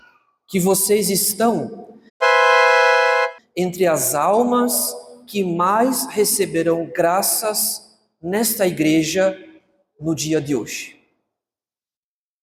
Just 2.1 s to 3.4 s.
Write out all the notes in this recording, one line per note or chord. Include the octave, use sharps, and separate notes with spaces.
B4 C5 E5 G#5 C6